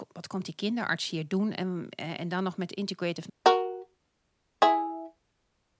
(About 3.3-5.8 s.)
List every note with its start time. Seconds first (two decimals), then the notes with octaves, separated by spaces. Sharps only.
3.46 F#4 A#4
4.62 E4 G#4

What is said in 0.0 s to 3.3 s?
wat komt die kinderarts hier doen? En, eh, en dan nog met integrative